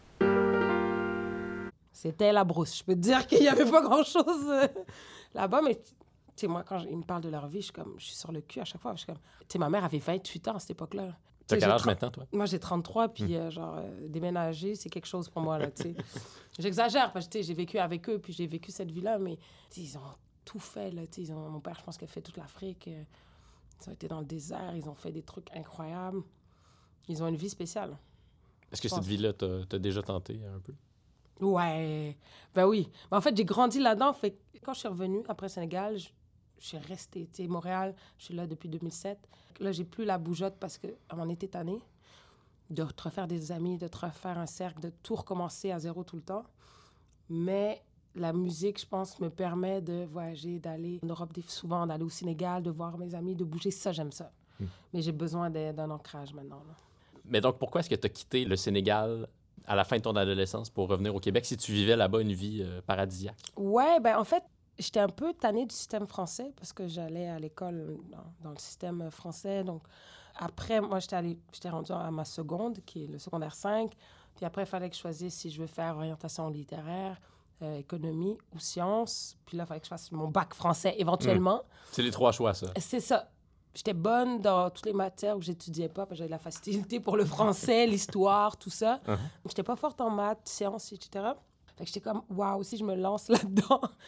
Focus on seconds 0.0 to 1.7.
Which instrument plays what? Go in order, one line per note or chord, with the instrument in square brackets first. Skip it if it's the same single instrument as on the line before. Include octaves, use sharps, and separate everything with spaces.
[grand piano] G2 G3 A#3 G4
A#4
A#4
G4
F4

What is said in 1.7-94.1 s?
C'était la brousse. Je peux te dire qu'il n'y avait pas grand-chose là-bas, mais tu sais, moi, quand ils me parlent de leur vie, je suis comme, je suis sur le cul à chaque fois. Je suis comme, tu sais, ma mère avait 28 ans à cette époque-là. T'as quel âge tra- maintenant, toi? moi, j'ai 33, puis euh, genre, euh, déménager, c'est quelque chose pour moi, là, tu sais. J'exagère, parce que, j'ai vécu avec eux, puis j'ai vécu cette vie-là, mais, ils ont tout fait, là, tu sais. ils ont- Mon père, je pense qu'il a fait toute l'Afrique. euh, ils ont été dans le désert, ils ont fait des trucs incroyables. Ils ont une vie spéciale. Est-ce que cette vie-là, t'as déjà tenté un peu? Ouais, ben oui. Mais en fait, j'ai grandi là-dedans. Fait quand je suis revenue après Sénégal, je, je suis restée. Tu sais, Montréal, je suis là depuis 2007. Là, j'ai plus la bougeotte parce que on était tanné de te refaire des amis, de te refaire un cercle, de tout recommencer à zéro tout le temps. Mais la musique, je pense, me permet de voyager, d'aller en Europe souvent, d'aller au Sénégal, de voir mes amis, de bouger. Ça, j'aime ça. Hmm. Mais j'ai besoin d'un ancrage maintenant. là. Mais donc, pourquoi est-ce que tu as quitté le Sénégal à la fin de ton adolescence pour revenir au Québec si tu vivais là-bas une vie euh, paradisiaque? Ouais, ben en fait, j'étais un peu tannée du système français parce que j'allais à l'école dans, dans le système français. Donc, après, moi, j'étais rendue à ma seconde, qui est le secondaire 5. Puis après, il fallait que je choisisse si je veux faire orientation littéraire, euh, économie ou sciences. Puis là, il fallait que je fasse mon bac français éventuellement. C'est les trois choix, ça. C'est ça. J'étais bonne dans toutes les matières où j'étudiais pas, parce que j'avais la facilité pour le français, l'histoire, tout ça. Donc, j'étais pas forte en maths, sciences, etc. Fait que j'étais comme, waouh, si je me lance là-dedans,